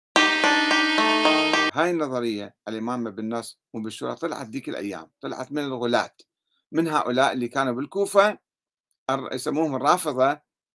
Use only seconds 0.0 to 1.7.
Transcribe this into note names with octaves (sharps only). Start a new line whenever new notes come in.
D#4 G4
D4
G4
A3
D#3
G4